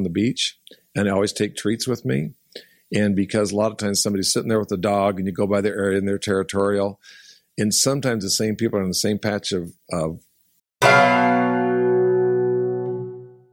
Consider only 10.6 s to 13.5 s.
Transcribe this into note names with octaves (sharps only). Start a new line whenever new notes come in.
B2 F#3 F5